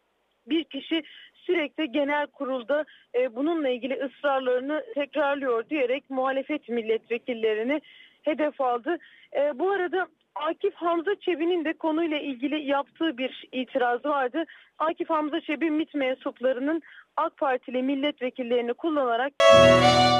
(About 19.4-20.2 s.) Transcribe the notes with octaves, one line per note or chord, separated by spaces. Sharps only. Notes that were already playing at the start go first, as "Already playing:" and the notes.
Already playing: C#5 E5
E2 B2 F#3
D5 F#5